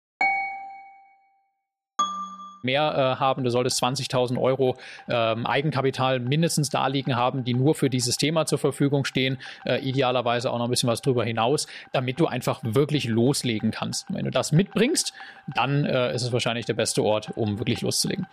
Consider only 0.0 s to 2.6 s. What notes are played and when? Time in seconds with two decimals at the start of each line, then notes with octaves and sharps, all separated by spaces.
0.21 G5
1.99 D6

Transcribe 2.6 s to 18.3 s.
mehr äh, haben. Du solltest 20.000 Euro ähm, Eigenkapital mindestens da liegen haben, die nur für dieses Thema zur Verfügung stehen, äh, idealerweise auch noch ein bisschen was drüber hinaus, damit du einfach wirklich loslegen kannst. Wenn du das mitbringst, dann äh, ist es wahrscheinlich der beste Ort, um wirklich loszulegen.